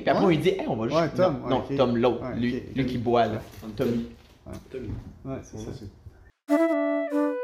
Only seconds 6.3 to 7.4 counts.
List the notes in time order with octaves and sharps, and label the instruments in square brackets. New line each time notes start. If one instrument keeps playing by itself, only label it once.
[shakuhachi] D4 [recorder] E5
[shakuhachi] E4
E4
D4
[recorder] D5
[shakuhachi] D4 [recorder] B4